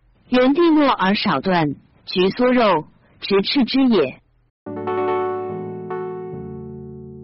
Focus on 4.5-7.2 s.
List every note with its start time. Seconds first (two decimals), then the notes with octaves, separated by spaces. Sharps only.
4.66 G#2 F#3 A3 D4 F#4
4.76 F#4 A4
4.87 F#4 A4
4.97 D4 F#4
5.08 F#4 A4
5.50 A2 E3 G#3 B3
5.90 F#4 A4
6.32 E2 C#3 F#3 A3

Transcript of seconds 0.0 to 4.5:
元帝诺而少断，菊缩肉，直赤之也。